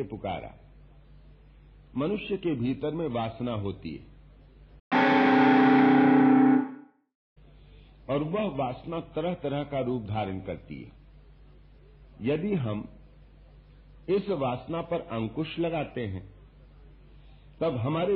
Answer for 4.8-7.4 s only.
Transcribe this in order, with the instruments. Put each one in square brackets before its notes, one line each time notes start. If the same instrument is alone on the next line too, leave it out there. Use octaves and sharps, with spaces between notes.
[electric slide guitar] C4 D4 G#4 A4 C#5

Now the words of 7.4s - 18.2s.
और वह वासना तरह तरह का रूप धारण करती है। यदि हम इस वासना पर अंकुश लगाते हैं। तब हमारे